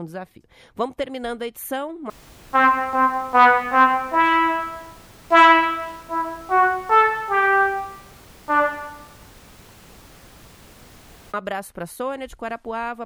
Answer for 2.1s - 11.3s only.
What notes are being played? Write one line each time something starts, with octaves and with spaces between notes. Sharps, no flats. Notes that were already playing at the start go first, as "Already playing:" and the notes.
C4
C4
B3
C4
E4
E4
E4
F#4
A4
G4
D4